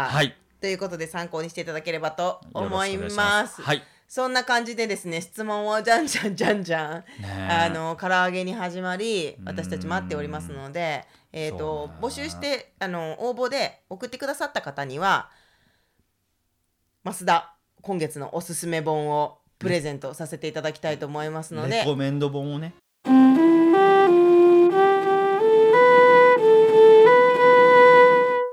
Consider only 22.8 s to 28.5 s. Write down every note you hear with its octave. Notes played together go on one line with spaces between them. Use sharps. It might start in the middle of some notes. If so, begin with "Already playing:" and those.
C4
E4
G4
F4
G4
G4
A4
B4
A4
A4
B4
B4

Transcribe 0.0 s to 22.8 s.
はい。ということで参考にしていただければと思いよろしくお願いします。はいそんな感じでですね質問をじゃんじゃんじゃんじゃん、あの唐揚げに始まり私たち待っておりますので、えー、そうと募集してあの応募で送ってくださった方には増田今月のおすすめ本をプレゼントさせていただきたいと思いますのでレコメンド本をね。